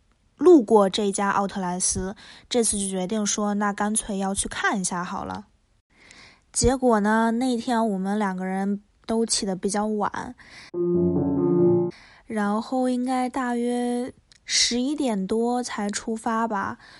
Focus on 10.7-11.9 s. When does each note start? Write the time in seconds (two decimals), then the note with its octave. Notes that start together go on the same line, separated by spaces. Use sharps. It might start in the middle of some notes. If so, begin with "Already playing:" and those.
10.74 F3
10.94 F#2
11.16 D3
11.37 F3
11.58 A#2